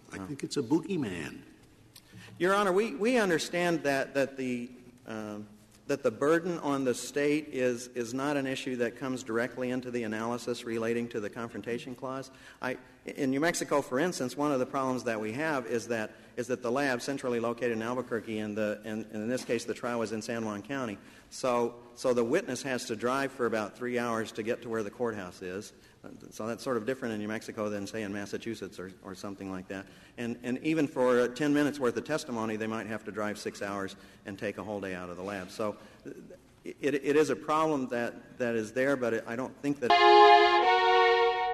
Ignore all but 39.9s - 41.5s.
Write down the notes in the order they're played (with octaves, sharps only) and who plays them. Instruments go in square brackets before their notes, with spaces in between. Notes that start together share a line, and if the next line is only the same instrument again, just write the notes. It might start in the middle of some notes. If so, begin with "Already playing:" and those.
Already playing: [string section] F4 G#4
F#4 A#4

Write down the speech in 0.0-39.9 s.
I think it's a boogeyman. Your Honor, we, we understand that, that, the, um, that the burden on the state is, is not an issue that comes directly into the analysis relating to the Confrontation Clause. I, in New Mexico, for instance, one of the problems that we have is that, is that the lab centrally located in Albuquerque, and, the, and, and in this case the trial was in San Juan County. So, so the witness has to drive for about three hours to get to where the courthouse is. So that's sort of different in New Mexico than, say, in Massachusetts or, or something like that. And, and even for 10 minutes worth of testimony, they might have to drive six hours and take a whole day out of the lab. So it, it is a problem that, that is there, but it, I don't think that